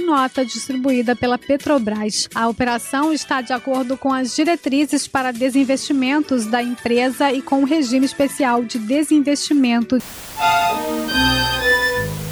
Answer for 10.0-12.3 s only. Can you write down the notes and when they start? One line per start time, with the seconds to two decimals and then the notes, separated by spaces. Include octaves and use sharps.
10.40 F5 F#5 A5 D#6
10.74 A#3 D#4
11.11 B1 C4 A5 D#6 G6
11.62 B4 A6
11.96 G#1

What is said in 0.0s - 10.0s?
nota distribuída pela Petrobras. A operação está de acordo com as diretrizes para desinvestimentos da empresa e com o regime especial de desinvestimento